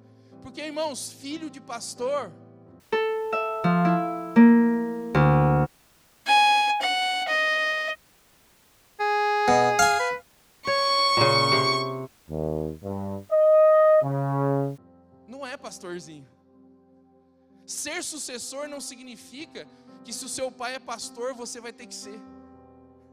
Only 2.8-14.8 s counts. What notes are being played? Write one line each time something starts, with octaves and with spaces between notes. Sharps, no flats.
A4
E5
F3
E4
A#3
D2
G#5
F#5
D#5
G#4
B2
F5 G#5
B4
C#5 C#6
A#2 C#3
C3
D#2
G2
D#5
C#3